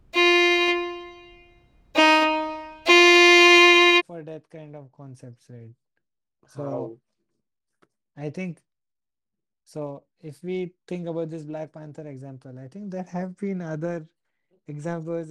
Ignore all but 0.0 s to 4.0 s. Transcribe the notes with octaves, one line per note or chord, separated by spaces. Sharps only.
F4
D#4
F4